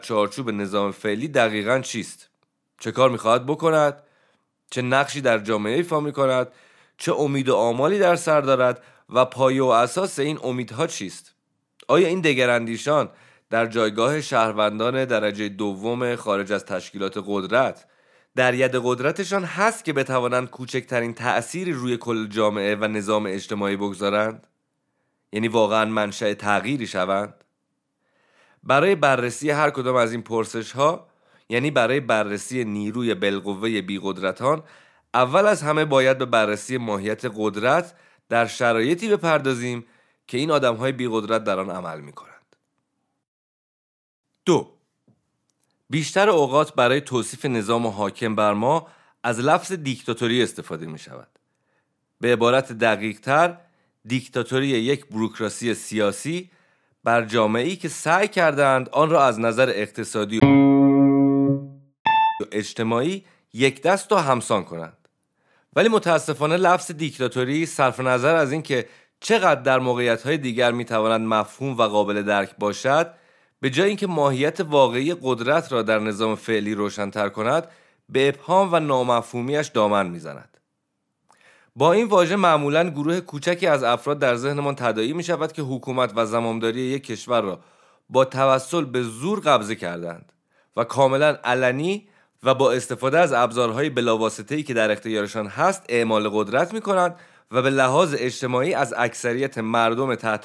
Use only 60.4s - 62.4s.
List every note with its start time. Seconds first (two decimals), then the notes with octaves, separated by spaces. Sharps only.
60.42 C#3
62.06 A5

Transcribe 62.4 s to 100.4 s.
و اجتماعی یک دست و همسان کنند. ولی متاسفانه لفظ دیکتاتوری صرف نظر از اینکه چقدر در موقعیت های دیگر می تواند مفهوم و قابل درک باشد به جای اینکه ماهیت واقعی قدرت را در نظام فعلی روشنتر کند به ابهام و نامفهومیش دامن می‌زند با این واژه معمولا گروه کوچکی از افراد در ذهنمان تدایی می شود که حکومت و زمامداری یک کشور را با توسل به زور قبضه کردند و کاملا علنی و با استفاده از ابزارهای بلاواسطه‌ای که در اختیارشان هست اعمال قدرت می کنند و به لحاظ اجتماعی از اکثریت مردم تحت